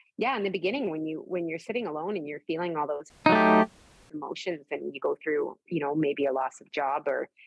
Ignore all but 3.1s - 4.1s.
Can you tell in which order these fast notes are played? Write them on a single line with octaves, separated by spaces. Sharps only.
D#4 F#3 A3 G4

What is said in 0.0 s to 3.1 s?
yeah, in the beginning, when you when you're sitting alone and you're feeling all those